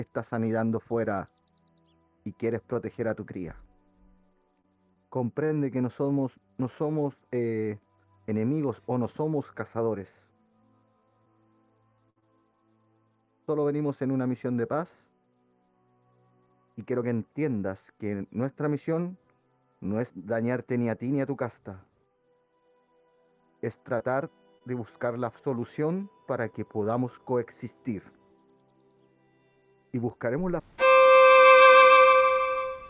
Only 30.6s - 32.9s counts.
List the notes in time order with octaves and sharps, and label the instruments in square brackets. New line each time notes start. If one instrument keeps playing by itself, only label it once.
[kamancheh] C5 D6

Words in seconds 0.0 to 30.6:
estás anidando fuera y quieres proteger a tu cría. Comprende que no somos, no somos eh, enemigos o no somos cazadores. Solo venimos en una misión de paz y quiero que entiendas que nuestra misión no es dañarte ni a ti ni a tu casta. Es tratar de buscar la solución para que podamos coexistir. Y buscaremos la